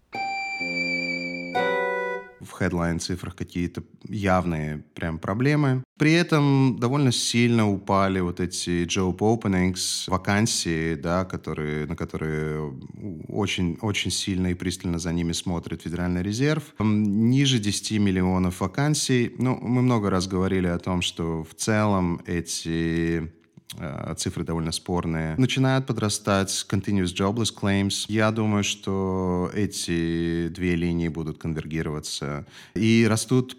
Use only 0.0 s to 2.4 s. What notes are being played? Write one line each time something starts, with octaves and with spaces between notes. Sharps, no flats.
G5 D7
F2
F#3 G4 B4 F#5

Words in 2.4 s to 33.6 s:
в headline цифрах какие-то явные прям проблемы. При этом довольно сильно упали вот эти job openings, вакансии, да, которые, на которые очень, очень сильно и пристально за ними смотрит Федеральный резерв. Ниже 10 миллионов вакансий. Ну, мы много много раз говорили о том, что в целом эти э, цифры довольно спорные, начинают подрастать continuous jobless claims. Я думаю, что эти две линии будут конвергироваться. И растут